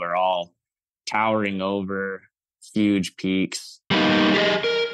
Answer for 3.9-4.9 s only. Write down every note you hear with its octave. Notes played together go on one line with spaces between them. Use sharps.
G3 A#3 B3 D#4
G4 G#4 D#5
A#4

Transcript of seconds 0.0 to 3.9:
are all towering over huge peaks.